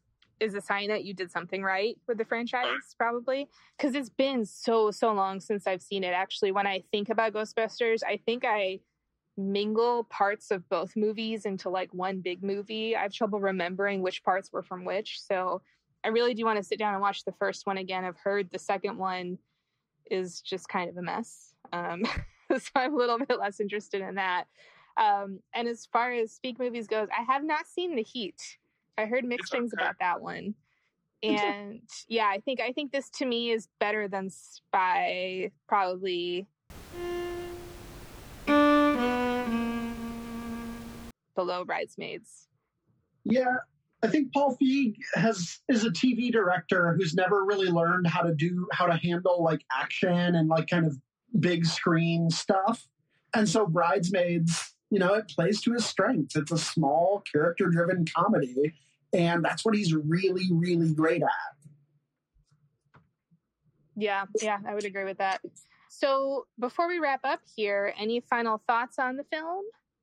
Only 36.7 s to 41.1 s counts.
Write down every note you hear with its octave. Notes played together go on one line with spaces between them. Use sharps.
F4
D4
B3
A#3
A#3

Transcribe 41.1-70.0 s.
below Bridesmaids. Yeah, I think Paul Feig has is a TV director who's never really learned how to do how to handle like action and like kind of big screen stuff. And so Bridesmaids, you know, it plays to his strengths. It's a small character driven comedy and that's what he's really really great at. Yeah, yeah, I would agree with that. So, before we wrap up here, any final thoughts on the film?